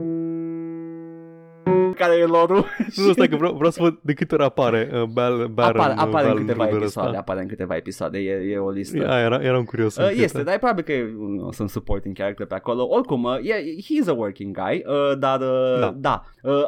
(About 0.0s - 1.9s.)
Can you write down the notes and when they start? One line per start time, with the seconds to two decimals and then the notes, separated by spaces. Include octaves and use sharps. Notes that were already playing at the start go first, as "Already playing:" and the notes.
Already playing: E3
1.66 F#3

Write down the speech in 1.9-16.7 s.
care e lorul. Nu, stai că vreau, vreau să văd de câte ori apare uh, Bal, Baron apare, apare în Valen câteva Ruder episoade, ăsta. apare în câteva episoade, e, e o listă. Ia, era, eram curios. în Uh, câte. este, dar e probabil că e, nu, sunt supporting character pe acolo. Oricum, uh, e, he's a working guy, uh, dar uh, da, Da. da uh,